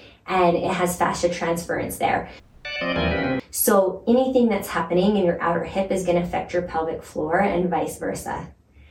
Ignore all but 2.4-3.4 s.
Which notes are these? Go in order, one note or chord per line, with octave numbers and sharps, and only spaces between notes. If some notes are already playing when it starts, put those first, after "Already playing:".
D5 F#5 A5
F3 C4 D5 D#5
D#2 E3 F3 G3 A#4 G#5
C#4 G4 B4
C3 C4